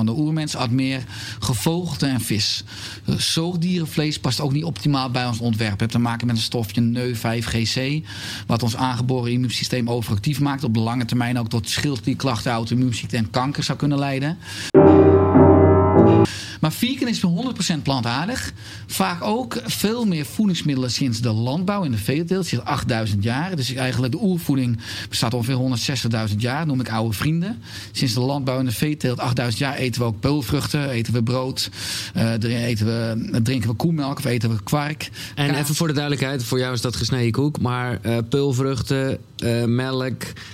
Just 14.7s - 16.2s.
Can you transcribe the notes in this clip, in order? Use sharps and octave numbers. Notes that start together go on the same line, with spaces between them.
F#2 D#3 G3
F#2 D#3 G3
A2 E3 G3